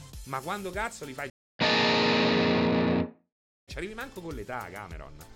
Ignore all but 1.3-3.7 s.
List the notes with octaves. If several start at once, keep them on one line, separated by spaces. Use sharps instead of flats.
F2 A#3 D#4 G#4 D#5 A5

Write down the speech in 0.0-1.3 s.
Ma quando cazzo li fai?